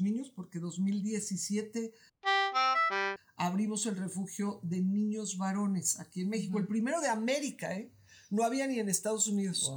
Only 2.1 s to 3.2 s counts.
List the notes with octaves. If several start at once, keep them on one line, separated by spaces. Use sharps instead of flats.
G4
C4
E5
G3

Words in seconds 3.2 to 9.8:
abrimos el refugio de niños varones aquí en México, el primero de América, ¿eh? No había ni en Estados Unidos.